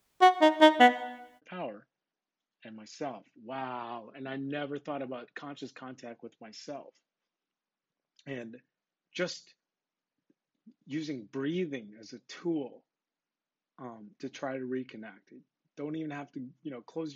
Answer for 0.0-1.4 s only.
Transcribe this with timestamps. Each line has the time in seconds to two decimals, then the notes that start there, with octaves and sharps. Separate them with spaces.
0.21 F#4
0.41 D#4
0.61 D#4
0.80 B3